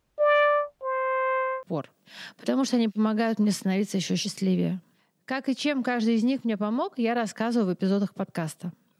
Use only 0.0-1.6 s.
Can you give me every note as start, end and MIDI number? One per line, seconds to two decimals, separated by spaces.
0.19 0.64 74
0.83 1.60 72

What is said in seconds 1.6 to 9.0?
пор, потому что они помогают мне становиться еще счастливее. Как и чем каждый из них мне помог, я рассказываю в эпизодах подкаста.